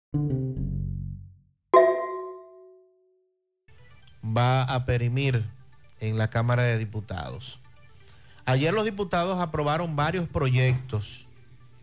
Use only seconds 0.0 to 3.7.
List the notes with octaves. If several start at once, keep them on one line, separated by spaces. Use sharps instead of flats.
D3
C3
F#1
F#4 E5